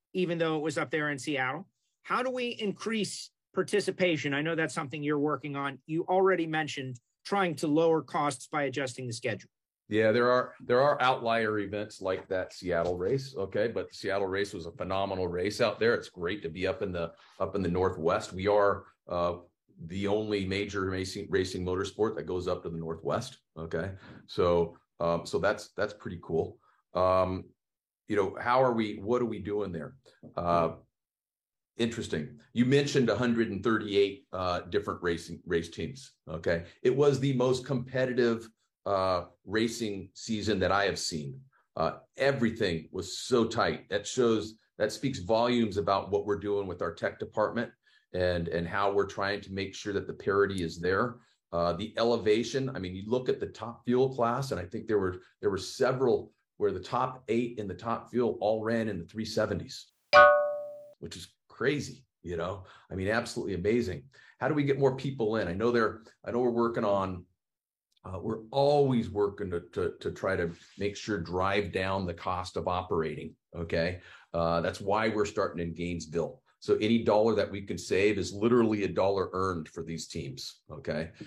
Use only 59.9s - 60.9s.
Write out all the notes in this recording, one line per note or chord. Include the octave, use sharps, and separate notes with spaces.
D5 F#5 C#6 D#6 F#6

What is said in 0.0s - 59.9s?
even though it was up there in Seattle. How do we increase participation? I know that's something you're working on. You already mentioned trying to lower costs by adjusting the schedule. Yeah, there are there are outlier events like that Seattle race, okay, but the Seattle race was a phenomenal race out there. It's great to be up in the up in the Northwest. We are uh, the only major racing racing motorsport that goes up to the Northwest. Okay, so um, so that's that's pretty cool. Um, you know, how are we? What are we doing there? Uh, interesting. You mentioned 138 uh, different racing race teams. Okay, it was the most competitive uh, racing season that I have seen. Uh, everything was so tight. That shows that speaks volumes about what we're doing with our tech department and and how we're trying to make sure that the parity is there. Uh, the elevation. I mean, you look at the top fuel class, and I think there were there were several where the top eight in the top fuel all ran in the 370s,